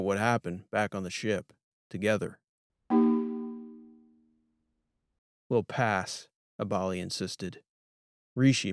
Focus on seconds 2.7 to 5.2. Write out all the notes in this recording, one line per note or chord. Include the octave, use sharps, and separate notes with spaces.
A#3 D#4 G4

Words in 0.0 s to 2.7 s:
what happened back on the ship, together.